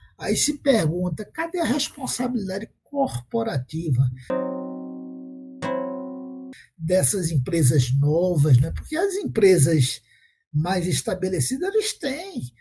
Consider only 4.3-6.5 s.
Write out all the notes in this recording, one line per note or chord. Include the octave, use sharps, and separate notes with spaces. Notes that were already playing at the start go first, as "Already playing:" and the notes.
Already playing: F#3 C4 D#4
F#3 C4 E4